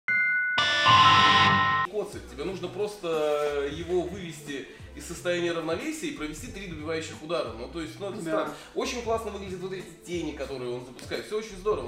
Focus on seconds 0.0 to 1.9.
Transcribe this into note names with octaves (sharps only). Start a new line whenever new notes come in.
F#6 C7
E4 D5
G2 D3 C6 F#7
E6 A#6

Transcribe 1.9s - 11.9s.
коцать. Тебе нужно просто его вывести из состояния равновесия и провести три добивающих удара. Ну, то есть, ну, это Да. странно. Очень классно выглядят вот эти тени, которые он запускает. Все очень здорово.